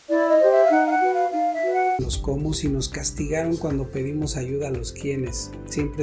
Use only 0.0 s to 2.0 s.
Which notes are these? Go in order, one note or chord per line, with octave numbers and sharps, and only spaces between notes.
E4 D5
D#5
G4 C5
E5
F5
D#4 F#5
F5
F#5
F#4 B4
F5
D#4 F5
E5
F#4 B4
F#5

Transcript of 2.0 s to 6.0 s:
los cómo y nos castigaron cuando pedimos ayuda a los quienes. Siempre